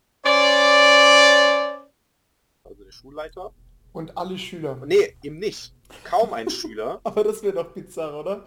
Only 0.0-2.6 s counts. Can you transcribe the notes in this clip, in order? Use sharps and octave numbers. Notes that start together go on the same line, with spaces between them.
C#4 C5 D5